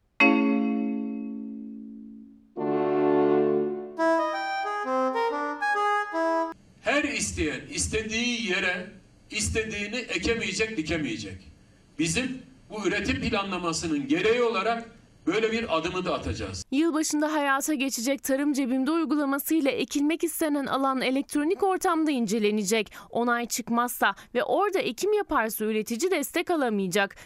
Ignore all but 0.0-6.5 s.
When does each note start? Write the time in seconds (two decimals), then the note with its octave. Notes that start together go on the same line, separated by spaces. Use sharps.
0.20 A3 C#4 E4 G#4 C#5 F5
2.58 D3 A3 D4 F4 F#4
3.99 E4
4.19 D#5
4.34 G5
4.65 G#4
4.85 C4
5.15 A#4
5.31 D4
5.62 G#5
5.75 G#4
6.13 E4